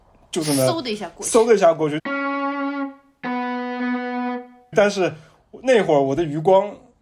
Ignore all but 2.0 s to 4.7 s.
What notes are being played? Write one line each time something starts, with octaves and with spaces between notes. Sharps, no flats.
C#4
B3 B4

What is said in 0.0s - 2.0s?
就这么嗖的一下过去，嗖的一下过去。